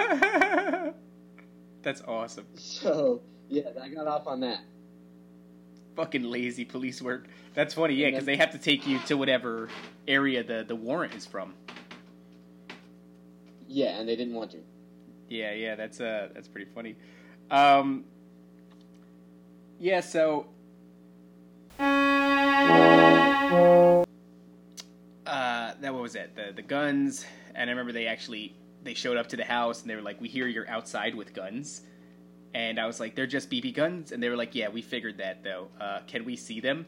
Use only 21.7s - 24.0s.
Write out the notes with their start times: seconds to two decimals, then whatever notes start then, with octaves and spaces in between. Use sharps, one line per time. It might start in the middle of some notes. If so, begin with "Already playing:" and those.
21.80 C#4
22.66 E2
23.50 F3